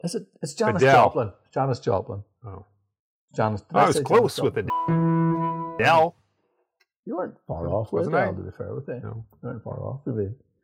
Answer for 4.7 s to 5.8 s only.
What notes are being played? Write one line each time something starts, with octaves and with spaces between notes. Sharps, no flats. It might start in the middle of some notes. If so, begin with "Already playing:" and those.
Already playing: B3 E4 B4
E3
E4 B4 E5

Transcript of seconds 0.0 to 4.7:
Is it? It's Janis Adele. Joplin. Janis Joplin. oh Janis. did i was close Janis with Joplin?